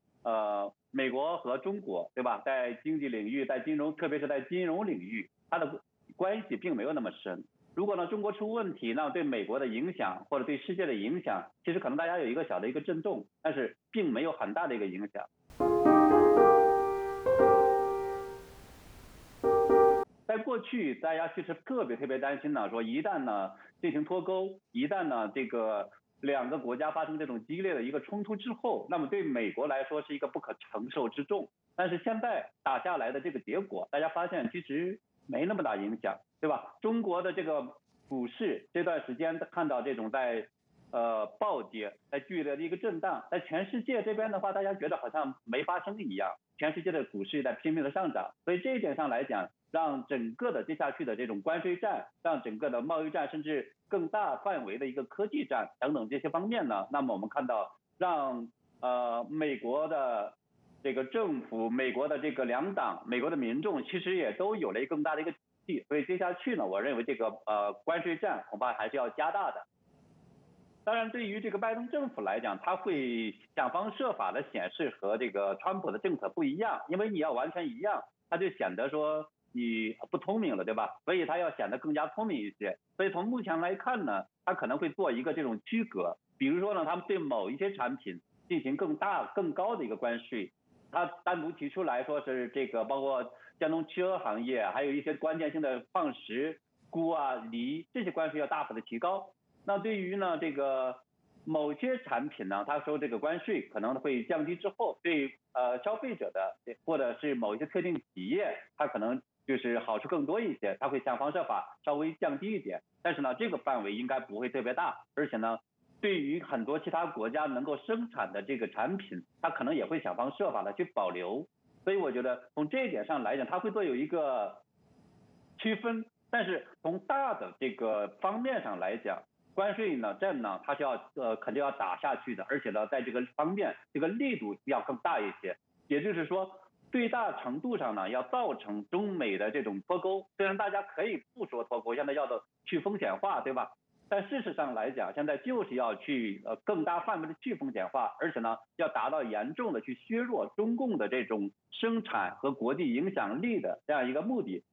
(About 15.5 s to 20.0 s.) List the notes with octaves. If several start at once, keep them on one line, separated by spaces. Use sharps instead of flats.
F4 G#4
D#4 G4
F4 G#4
G4 A#4
C5
G4 A#4
G4 A#4
G4 A#4